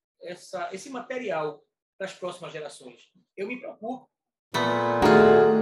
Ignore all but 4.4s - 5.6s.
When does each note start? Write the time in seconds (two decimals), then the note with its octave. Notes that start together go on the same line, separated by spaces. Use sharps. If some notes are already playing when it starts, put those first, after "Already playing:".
4.54 A#2 A3 B3
5.02 D#3 A3 F4 F#4 G#4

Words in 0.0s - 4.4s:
essa, esse material para as próximas gerações. Eu me preocupo,